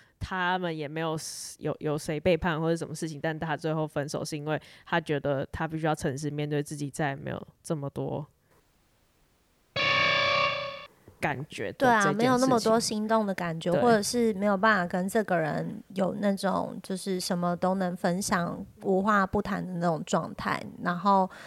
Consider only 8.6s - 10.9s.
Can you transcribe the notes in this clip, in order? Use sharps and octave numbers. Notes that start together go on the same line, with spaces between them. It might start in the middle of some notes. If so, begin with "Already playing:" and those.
C#5 D5